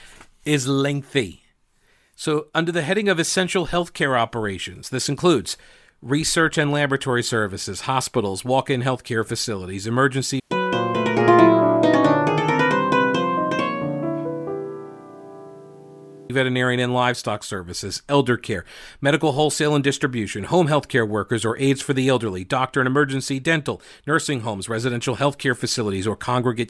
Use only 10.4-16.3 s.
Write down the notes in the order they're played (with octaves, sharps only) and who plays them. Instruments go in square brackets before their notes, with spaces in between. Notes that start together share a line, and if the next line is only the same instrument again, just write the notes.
[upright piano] F#3 [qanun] B4
[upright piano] A#2 [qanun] C5
[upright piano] A3 [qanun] B4
[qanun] A#4
[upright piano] A#2 [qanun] G#4
[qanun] F4
[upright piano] F#3 [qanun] E4
[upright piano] D4
[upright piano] B3 [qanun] D#4
[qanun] C#4
[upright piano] D3 [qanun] D4
[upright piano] D#3 [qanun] G#4
[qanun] A4
[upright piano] C4 [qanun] A#4
[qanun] B4
[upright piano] G3 [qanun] C5
[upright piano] C3 [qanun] B4
[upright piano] F3 [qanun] C5
[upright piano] D#4
[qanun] C5
[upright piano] A#3 [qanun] C#5
[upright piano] D3
E4
B4
G4